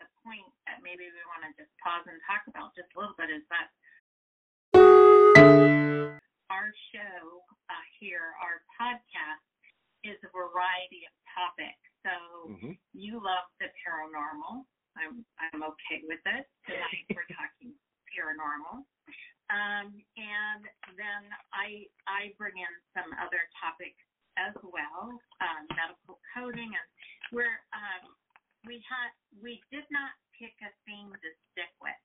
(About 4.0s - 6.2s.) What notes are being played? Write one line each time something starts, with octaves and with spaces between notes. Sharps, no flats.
F#4 G#4
D3 E5 B6